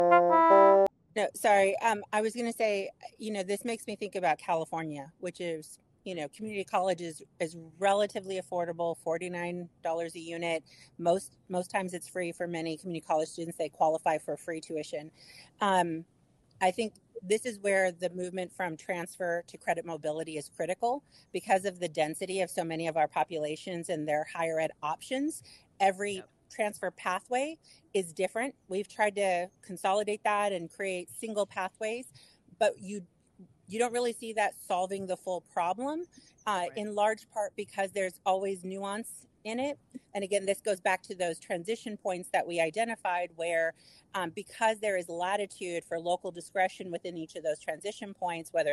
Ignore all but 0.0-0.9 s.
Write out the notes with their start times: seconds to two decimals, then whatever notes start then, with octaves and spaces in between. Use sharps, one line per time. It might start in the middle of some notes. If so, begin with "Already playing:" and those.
Already playing: F3
0.11 F4
0.31 E4
0.50 G3